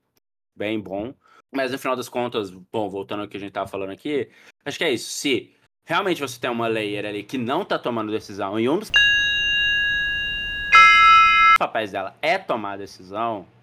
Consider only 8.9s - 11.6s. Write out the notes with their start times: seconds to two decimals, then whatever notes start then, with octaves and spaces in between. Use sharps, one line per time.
8.94 G#6 F7
10.72 E6 G#6 C7 D#7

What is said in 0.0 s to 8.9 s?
bem bom. Mas no final das contas, bom, voltando ao que a gente tava falando aqui, acho que é isso. Se realmente você tem uma layer ali que não tá tomando decisão e um dos